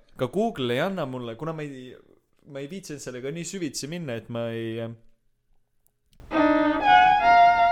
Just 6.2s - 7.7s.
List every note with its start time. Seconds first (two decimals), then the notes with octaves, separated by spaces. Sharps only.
6.31 D4 D#4
6.83 F#5 G#5
7.21 F5 A#5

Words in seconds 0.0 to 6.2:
ka Google ei anna mulle, kuna ma ei, ma ei viitsinud sellega nii süvitsi minna, et ma ei äh,